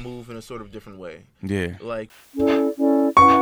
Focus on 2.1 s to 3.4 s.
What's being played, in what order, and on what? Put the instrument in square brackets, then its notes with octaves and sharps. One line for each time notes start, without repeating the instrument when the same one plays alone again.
[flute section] C#4 E4 A4 D5
C#4 E4 A4 D5
[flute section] C#4 E4 B4 F#5 [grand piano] C#6